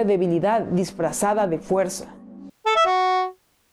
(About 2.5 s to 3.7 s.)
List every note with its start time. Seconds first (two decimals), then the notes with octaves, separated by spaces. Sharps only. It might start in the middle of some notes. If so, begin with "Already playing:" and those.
2.66 A4
2.76 E5
2.86 F#4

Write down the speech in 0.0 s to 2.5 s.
debilidad disfrazada de fuerza.